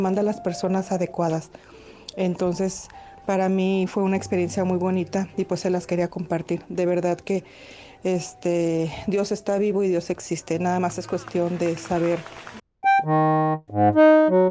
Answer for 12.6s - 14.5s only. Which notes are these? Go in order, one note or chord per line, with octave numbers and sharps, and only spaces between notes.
G5
D#3
G#2
D#4
F#3